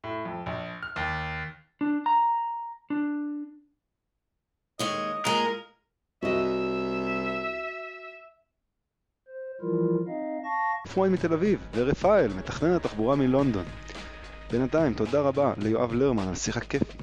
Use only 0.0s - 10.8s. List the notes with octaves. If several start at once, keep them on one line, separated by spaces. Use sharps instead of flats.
A2
F2
A#1
F6
D#2
D4
A#5
D4
D#2 G#3 C#5 D#5
A#2 G#3 A#4
C2 F#4 D#5 E5
C5
E3 F3 G3 E4 F4 A#4
C4 D#4 D#5 F5
F5 A5 C#6 A#6